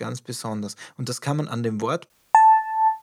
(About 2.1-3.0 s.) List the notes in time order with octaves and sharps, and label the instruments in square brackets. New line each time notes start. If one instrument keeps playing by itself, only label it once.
[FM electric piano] A5